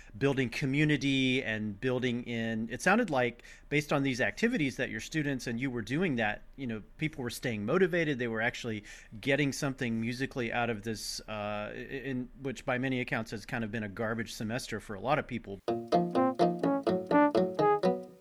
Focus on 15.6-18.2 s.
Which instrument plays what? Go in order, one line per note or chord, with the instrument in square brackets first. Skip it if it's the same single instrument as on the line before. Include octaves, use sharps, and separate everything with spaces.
[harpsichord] A#2
F3 A#3 D#4
[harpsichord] A#2 [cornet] C4
[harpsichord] F3 A#3 D#4
[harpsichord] A1 [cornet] C#4
[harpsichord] A2 F#3
[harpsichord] A1 [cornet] D4
[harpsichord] A2 F#3
[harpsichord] D#3 [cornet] G#4
[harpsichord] F#3 B3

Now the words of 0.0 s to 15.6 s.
building community and building in. It sounded like based on these activities that your students and you were doing that, you know, people were staying motivated. They were actually getting something musically out of this, uh, in which by many accounts has kind of been a garbage semester for a lot of people.